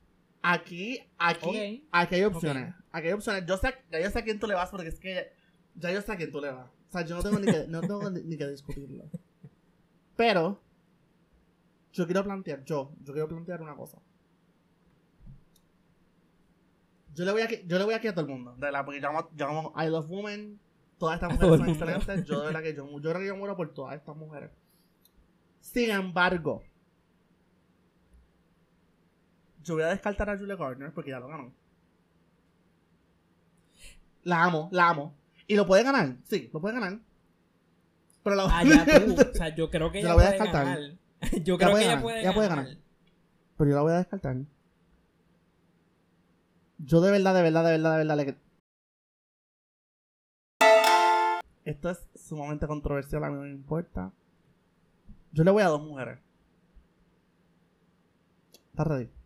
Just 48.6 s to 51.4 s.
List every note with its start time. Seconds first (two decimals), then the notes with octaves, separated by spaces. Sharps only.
50.61 A4 E5 F5 D#6
50.84 F4 A4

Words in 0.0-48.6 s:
Aquí, aquí, aquí hay opciones. Hay opciones. Yo sé, ya yo sé a quién tú le vas porque es que ya yo sé a quién tú le vas. O sea, yo no tengo ni que, no tengo ni, ni que discutirlo. Pero, yo quiero plantear, yo, yo quiero plantear una cosa. Yo le voy aquí, yo le voy aquí a todo el mundo. De verdad, porque amo I Love Women. Todas estas mujeres son excelentes. Yo de verdad que yo, yo creo que yo muero por todas estas mujeres. Sin embargo, yo voy a descartar a Julia Gardner porque ya lo ganó. La amo, la amo. ¿Y lo puede ganar? Sí, lo puede ganar. Pero la Ah, ya tú. O sea, yo creo que ella la voy a puede descartar. ganar. Yo creo que ella puede ganar. Pero yo la voy a descartar. Yo de verdad, de verdad, de verdad, de verdad, le-